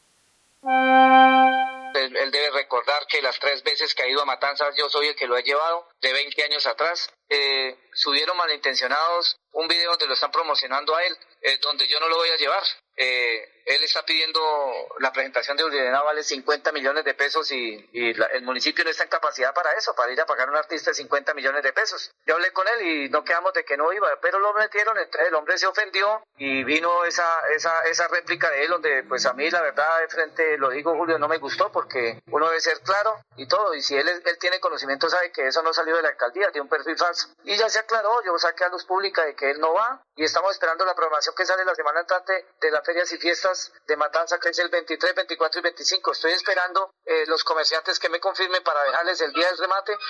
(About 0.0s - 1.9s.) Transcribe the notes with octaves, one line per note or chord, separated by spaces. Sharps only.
C4 G5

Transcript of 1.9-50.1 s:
él debe recordar que las tres veces que ha ido a Matanzas yo soy el que lo he llevado, de 20 años atrás. Eh, subieron malintencionados un video donde lo están promocionando a él, eh, donde yo no lo voy a llevar. Eh, él está pidiendo la presentación de Uriel vale 50 millones de pesos y, el municipio no está en capacidad para eso, para ir a pagar a un artista 50 millones de pesos. Yo hablé con él y no quedamos de que no iba, pero lo metieron, el hombre se ofendió y vino esa, esa, esa réplica de él donde pues a mí la verdad de frente lo digo Julio no me gustó porque uno debe ser claro y todo y si él, él tiene conocimiento sabe que eso no salió de la alcaldía, tiene un perfil falso. Y ya se aclaró, yo saqué a luz pública de que él no va y estamos esperando la programación que sale la semana entrante de las ferias y fiestas días de matanza, que es el 23, 24 y 25. Estoy esperando eh, los comerciantes que me confirmen para dejarles el día del remate